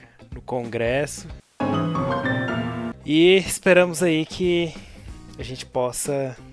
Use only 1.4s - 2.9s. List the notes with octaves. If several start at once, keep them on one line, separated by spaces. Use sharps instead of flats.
G#2 D3 C4 C#5 G#5
E3 D#6 F#7
G1 C3 B3 C#6
A#4 F5 C6 G6
A#1 C3 C4 D5 A6
E2 A#2 E5 F6 F7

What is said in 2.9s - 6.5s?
E esperamos aí que a gente possa